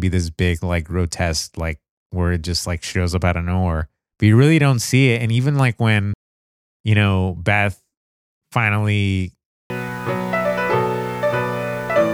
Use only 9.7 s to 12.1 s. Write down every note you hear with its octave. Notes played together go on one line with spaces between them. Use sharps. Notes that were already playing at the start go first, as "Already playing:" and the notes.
Already playing: B2 F#3 B4
B2 F#3
E5
D5
B4
B2 F#3 A4
D5
B2 F#3 B4
E5
A2 E3 D5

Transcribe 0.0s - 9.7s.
be this big like grotesque like where it just like shows up out of nowhere. But you really don't see it and even like when you know Beth finally